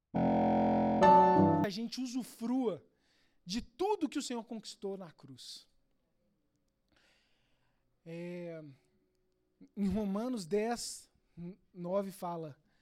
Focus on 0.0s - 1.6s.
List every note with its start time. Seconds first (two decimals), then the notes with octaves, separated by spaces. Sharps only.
0.14 F1
1.01 F#3 D5 A5
1.36 G2 E3